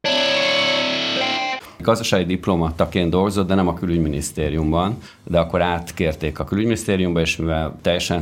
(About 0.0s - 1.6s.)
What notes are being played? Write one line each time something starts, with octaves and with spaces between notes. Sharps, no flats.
D4 E4 C#5
C5 G5